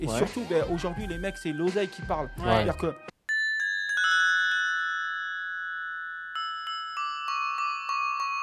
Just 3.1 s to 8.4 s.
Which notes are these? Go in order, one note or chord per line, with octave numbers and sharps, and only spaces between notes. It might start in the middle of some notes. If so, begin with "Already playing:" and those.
A6
G#6
G#6
F#6
E6
F#6
G#6
F#6
E6
E6
D6
C#6
D6
C#6
C#6